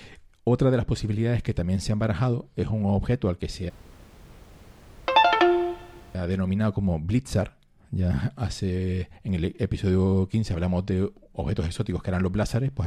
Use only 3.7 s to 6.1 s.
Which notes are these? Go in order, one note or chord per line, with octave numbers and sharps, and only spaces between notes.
C5
A5
F5
A4
F4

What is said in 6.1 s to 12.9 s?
ha denominado como Blitzar. Ya hace en el episodio 15 hablamos de objetos exóticos que eran los blázares, pues